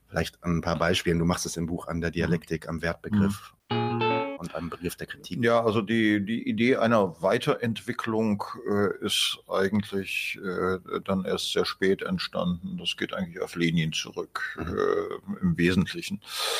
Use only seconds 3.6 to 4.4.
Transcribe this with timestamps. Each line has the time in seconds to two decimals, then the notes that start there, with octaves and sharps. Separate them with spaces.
3.71 A#2 G#4
3.90 A#2
4.01 A4
4.10 C#4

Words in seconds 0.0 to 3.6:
Vielleicht ein paar Beispielen. Du machst es im Buch an der Dialektik, am Wertbegriff mhm.